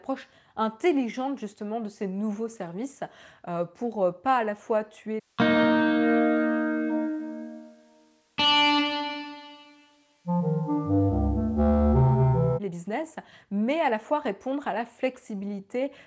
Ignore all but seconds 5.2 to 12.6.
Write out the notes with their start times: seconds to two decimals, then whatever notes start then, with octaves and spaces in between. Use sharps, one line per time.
5.40 A#3 D#4
8.39 D4
10.27 F3
10.42 D#3
10.67 D4
10.86 G2
11.10 C#2
11.35 A3
11.52 D2
11.94 C3
12.16 C3
12.34 E3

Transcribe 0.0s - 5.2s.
approche intelligente justement de ces nouveaux services euh, pour euh, pas à la fois tuer